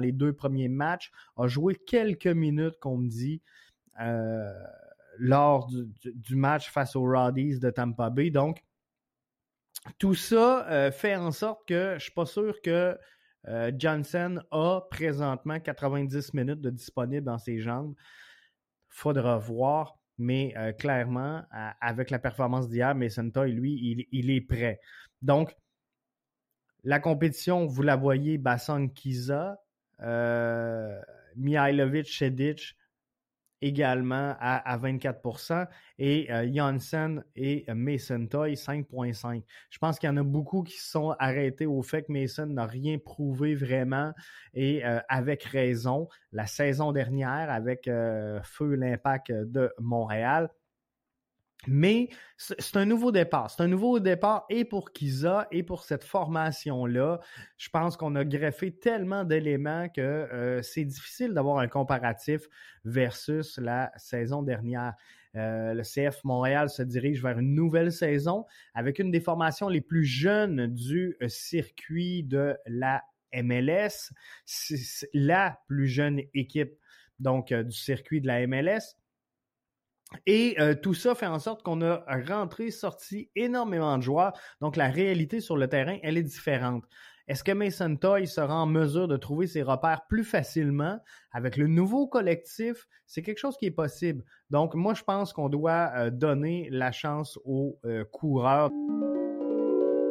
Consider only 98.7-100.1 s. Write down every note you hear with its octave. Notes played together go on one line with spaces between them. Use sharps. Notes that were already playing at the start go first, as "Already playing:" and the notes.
Already playing: D4
A3
C#5
F4
D4 B4
A4
B4
F#4
C#5
B4
D4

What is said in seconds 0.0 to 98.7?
les deux premiers matchs, a joué quelques minutes, qu'on me dit. lors du, du, match face aux Roddies de Tampa Bay. Donc, tout ça euh, fait en sorte que je suis pas sûr que euh, Johnson a présentement 90 minutes de disponible dans ses jambes. Faudra voir, mais euh, clairement, avec la performance d'hier, Mason Toy, lui, il, est prêt. Donc, la compétition, vous la voyez, Bassang Kiza, Mihailovic, Sedic, également à, à 24% et euh, Janssen et Mason Toy 5.5. Je pense qu'il y en a beaucoup qui se sont arrêtés au fait que Mason n'a rien prouvé vraiment et euh, avec raison. La saison dernière avec euh, Feu l'impact de Montréal, mais c'est un nouveau départ. C'est un nouveau départ et pour Kiza et pour cette formation-là. Je pense qu'on a greffé tellement d'éléments que euh, c'est difficile d'avoir un comparatif versus la saison dernière. Euh, le CF Montréal se dirige vers une nouvelle saison avec une des formations les plus jeunes du euh, circuit de la MLS. La plus jeune équipe donc du circuit de la MLS. Et euh, tout ça fait en sorte qu'on a rentré, sorti énormément de joueurs. Donc la réalité sur le terrain, elle est différente. Est-ce que Mason Toy sera en mesure de trouver ses repères plus facilement avec le nouveau collectif? C'est quelque chose qui est possible. Donc moi, je pense qu'on doit euh, donner la chance aux euh, coureurs